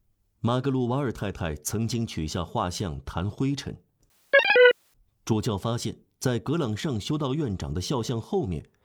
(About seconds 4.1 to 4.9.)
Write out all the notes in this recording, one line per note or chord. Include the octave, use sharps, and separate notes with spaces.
C#5
A#5
G5
G#5
B4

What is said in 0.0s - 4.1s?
马格鲁瓦尔太太曾经取下画像谈灰尘，